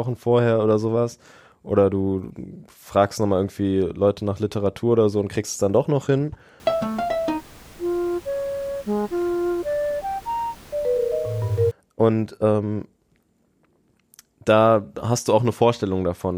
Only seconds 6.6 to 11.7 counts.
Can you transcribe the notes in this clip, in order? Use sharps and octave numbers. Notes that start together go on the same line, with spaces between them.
E5
A3
F5
E5
D#4
F4
C#5
G#3
F4
D5
G5
A#5
D5
B4
A#4
D#5
A2
G2
A#4